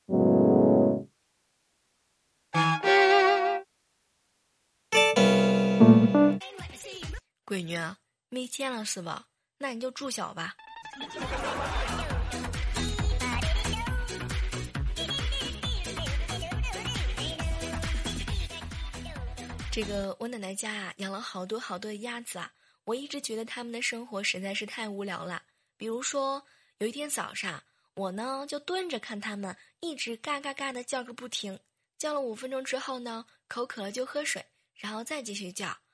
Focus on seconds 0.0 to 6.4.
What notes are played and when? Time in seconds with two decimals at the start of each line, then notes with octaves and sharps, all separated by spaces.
0.11 F#2 A2 C#3 F#3 G#3 B3
2.54 D#3 G#5
2.84 A#3 F4 G4 C#5
4.93 A4 D5 A5
5.16 C2 C#3 B3
5.80 A#2 A3 A#3
6.15 D4